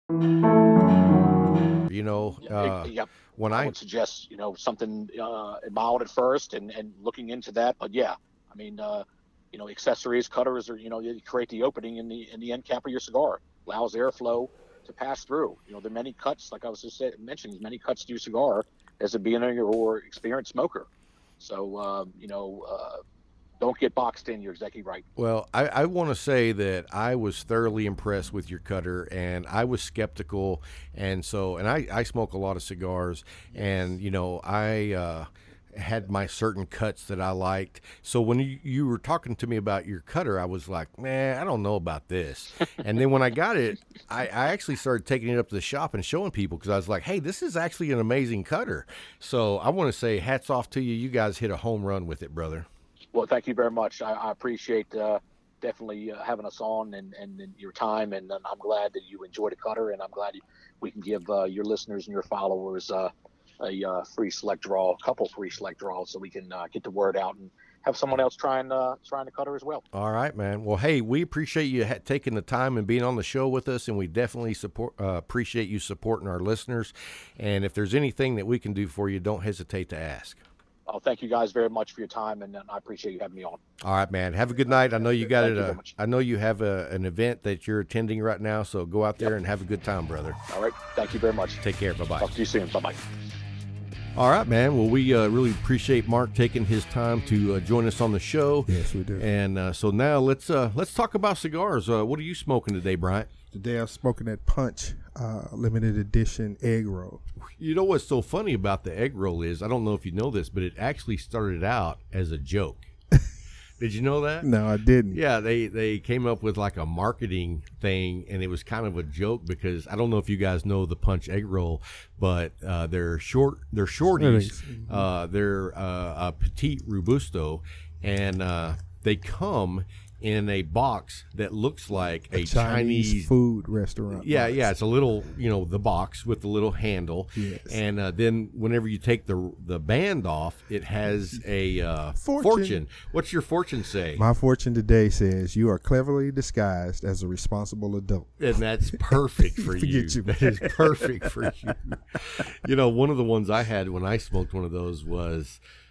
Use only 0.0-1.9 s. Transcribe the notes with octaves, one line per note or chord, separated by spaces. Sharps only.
E3
A3 E4 A4
F#2
D#3 F#3
E3